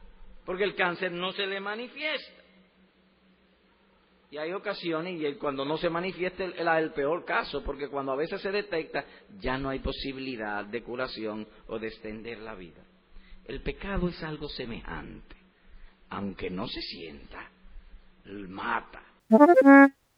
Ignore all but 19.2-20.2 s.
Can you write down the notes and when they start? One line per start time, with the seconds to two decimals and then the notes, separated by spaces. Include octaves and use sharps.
19.31 A3
19.39 D4
19.47 F4
19.55 C5
19.63 C#4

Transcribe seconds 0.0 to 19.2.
Porque el cáncer no se le manifiesta. Y hay ocasiones, y cuando no se manifiesta es el, peor caso, porque cuando a veces se detecta, ya no hay posibilidad de curación o de extender la vida. El pecado es algo semejante, aunque no se sienta, mata.